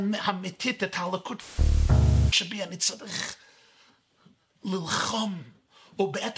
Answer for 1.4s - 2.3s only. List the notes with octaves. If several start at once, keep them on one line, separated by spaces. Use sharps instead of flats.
D1
D2 G#2 B2